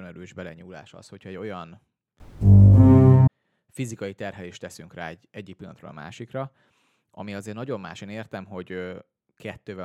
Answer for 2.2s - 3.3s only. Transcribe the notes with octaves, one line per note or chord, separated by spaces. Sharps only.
G1
C3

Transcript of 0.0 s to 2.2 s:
erős belenyúlás az, hogyha egy olyan